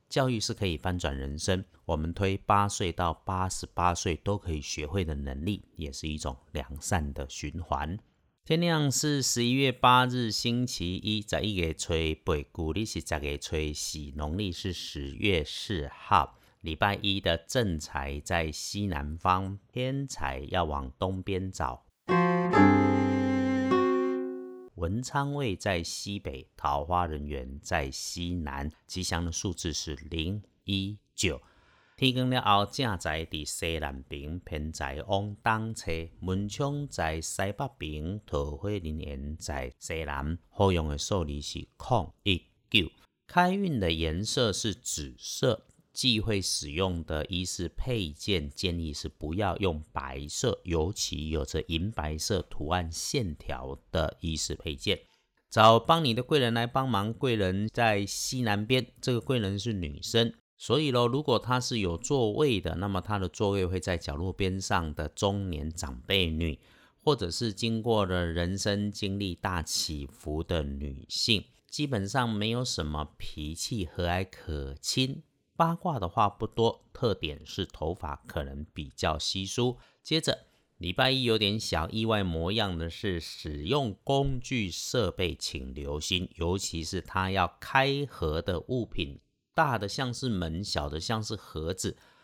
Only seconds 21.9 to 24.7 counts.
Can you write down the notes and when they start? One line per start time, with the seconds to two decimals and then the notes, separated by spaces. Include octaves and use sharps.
22.09 F3 F#4 C5
22.53 G2 C4 G#4 A4
23.71 F#4